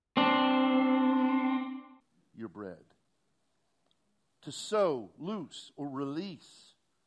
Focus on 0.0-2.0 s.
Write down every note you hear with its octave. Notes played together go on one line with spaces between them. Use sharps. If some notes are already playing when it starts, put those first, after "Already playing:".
C4 D4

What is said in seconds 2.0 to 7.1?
your bread. To sow, loose, or release